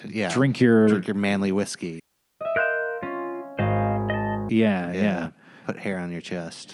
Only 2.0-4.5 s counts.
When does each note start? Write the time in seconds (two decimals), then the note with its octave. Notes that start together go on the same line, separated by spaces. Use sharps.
2.41 D#5 E5
2.56 A#4 F5 C6 F#6 G6 E7
3.03 C#4 F4
3.59 G#1 C5 D#5 F5
4.10 D#5 A5